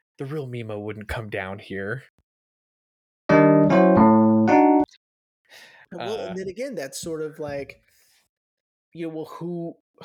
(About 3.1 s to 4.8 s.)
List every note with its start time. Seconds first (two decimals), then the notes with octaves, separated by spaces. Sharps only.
3.29 D#3 G3 D4 D#5
3.69 F#3 C#4 E4 F#4 C5
3.97 A2
4.48 D4 D#4 F#4 F#5